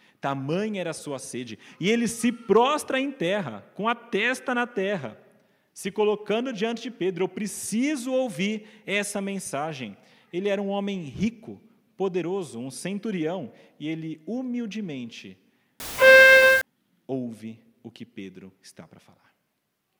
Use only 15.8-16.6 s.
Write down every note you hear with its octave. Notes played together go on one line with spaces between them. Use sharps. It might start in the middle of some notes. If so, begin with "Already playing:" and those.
C5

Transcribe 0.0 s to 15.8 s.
Tamanha era a sua sede. E ele se prostra em terra, com a testa na terra, se colocando diante de Pedro. Eu preciso ouvir essa mensagem. Ele era um homem rico, poderoso, um centurião, e ele humildemente